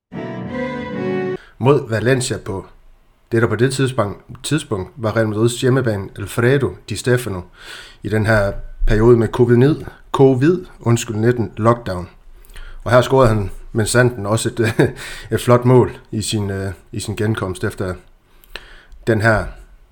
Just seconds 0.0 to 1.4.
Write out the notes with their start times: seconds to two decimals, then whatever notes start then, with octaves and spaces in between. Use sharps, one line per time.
0.13 B2 D3 F#3 A#3 E4
0.49 D2 B3 B4 C5
0.91 A#2 D3 F#3 G3 C#4 F#4